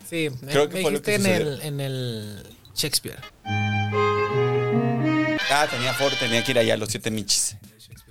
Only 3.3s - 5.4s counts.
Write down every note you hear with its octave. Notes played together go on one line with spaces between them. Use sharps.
G#2 G5
G#4 C5
B2 G#4
C3 A#3
D#4